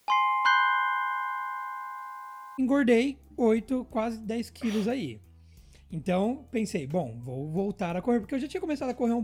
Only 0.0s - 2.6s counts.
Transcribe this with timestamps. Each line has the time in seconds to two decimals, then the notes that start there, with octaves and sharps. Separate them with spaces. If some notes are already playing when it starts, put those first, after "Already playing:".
0.08 G#5 C6 C7
0.45 B5 C6 F#6 G6 C7 G7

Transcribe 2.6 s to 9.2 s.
Engordei 8, quase 10 quilos aí. Então, pensei, bom, vou voltar a correr, porque eu já tinha começado a correr um